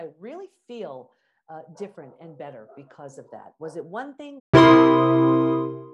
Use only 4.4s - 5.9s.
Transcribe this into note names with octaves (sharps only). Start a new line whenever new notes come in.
C3 E4 A#4 C6 D#6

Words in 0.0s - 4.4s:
I really feel uh, different and better because of that. Was it one thing?